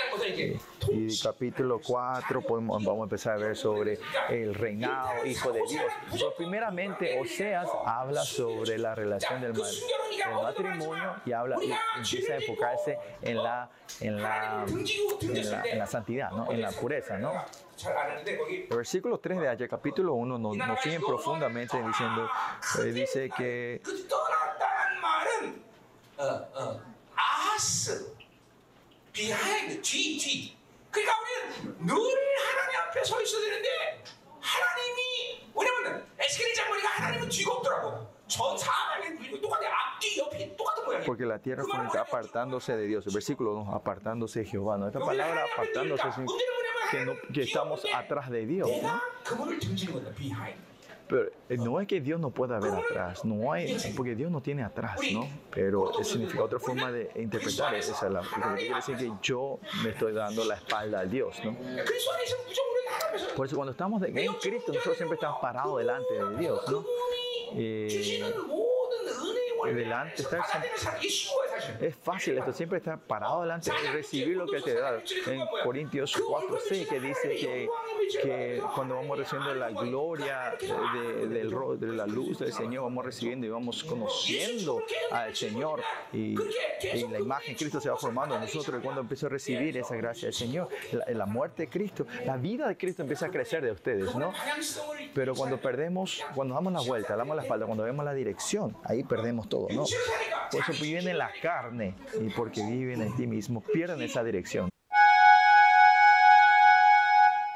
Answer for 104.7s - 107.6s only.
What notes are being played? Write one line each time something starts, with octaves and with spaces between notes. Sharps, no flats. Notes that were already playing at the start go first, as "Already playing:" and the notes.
F#5 G#5